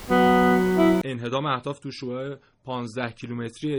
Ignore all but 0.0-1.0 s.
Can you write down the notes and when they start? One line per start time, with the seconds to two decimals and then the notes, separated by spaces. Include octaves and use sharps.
0.10 F#3 B3
0.78 E4